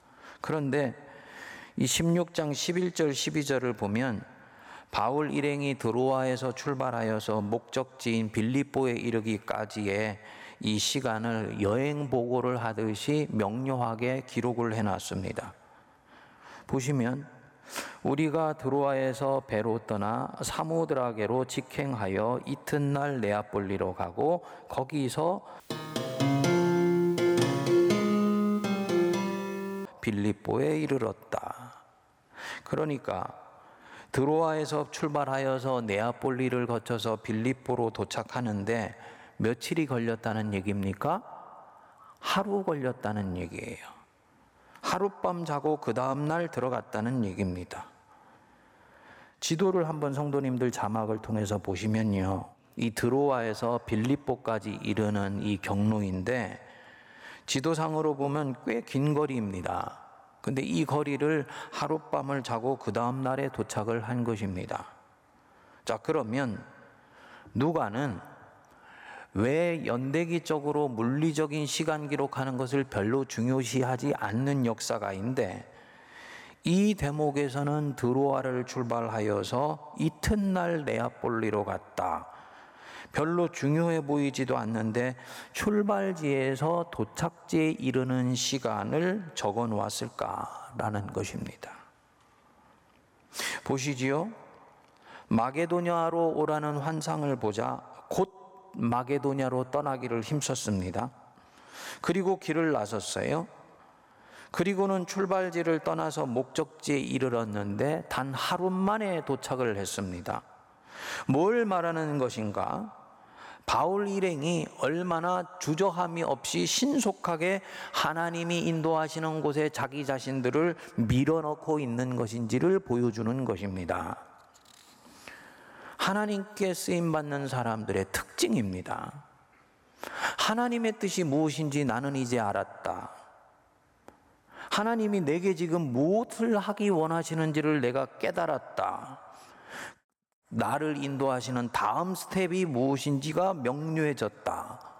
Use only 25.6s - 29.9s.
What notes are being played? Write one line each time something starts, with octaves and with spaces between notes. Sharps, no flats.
D#3
C3
C#3
F3
F3
C3
C#3
F3
G#3
G3
F3
G3